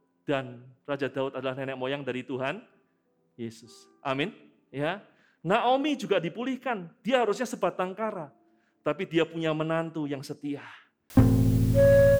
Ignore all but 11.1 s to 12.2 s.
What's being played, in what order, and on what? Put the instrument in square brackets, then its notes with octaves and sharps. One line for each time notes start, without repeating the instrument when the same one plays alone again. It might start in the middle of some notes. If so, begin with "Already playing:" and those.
[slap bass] E1 A2 C4
[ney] C#5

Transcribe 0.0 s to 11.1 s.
dan Raja Daud adalah nenek moyang dari Tuhan Yesus. Amin. Ya. Naomi juga dipulihkan. Dia harusnya sebatang kara, tapi dia punya menantu yang setia.